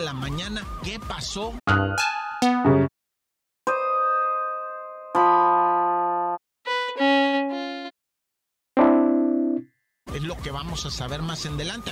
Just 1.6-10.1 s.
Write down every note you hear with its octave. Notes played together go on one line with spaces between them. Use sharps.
C2 G2 D#6 F6 F#6
G#5 A5
B3
F#2 C#3 G3
C5 D#5
F3 B5
B4
C#4
F4
C4 D4 E4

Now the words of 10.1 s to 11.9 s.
Es lo que vamos a saber más en adelante.